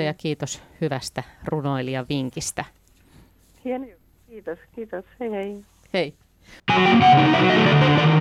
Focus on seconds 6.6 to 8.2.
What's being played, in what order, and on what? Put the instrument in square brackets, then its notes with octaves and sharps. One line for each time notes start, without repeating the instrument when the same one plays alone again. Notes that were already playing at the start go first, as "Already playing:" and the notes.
[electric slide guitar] F#3 G#5
A#3 G5
C#3 F#5
D#4
F#3 E5
A3 D#5
D3 D5
D4 C5
D#3 D5